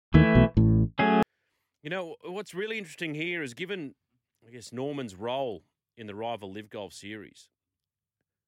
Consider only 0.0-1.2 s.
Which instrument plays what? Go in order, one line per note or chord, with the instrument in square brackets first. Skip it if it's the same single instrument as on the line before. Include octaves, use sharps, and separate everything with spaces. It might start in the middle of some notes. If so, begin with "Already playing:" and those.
[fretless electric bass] D#2 D#3 [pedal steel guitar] E3 A3 E4
[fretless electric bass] B1 B2
A1 A2
[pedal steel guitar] F#3 A3 C#4 G#4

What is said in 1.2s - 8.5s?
you know, what's really interesting here is given, I guess, Norman's role in the rival LIV Golf series,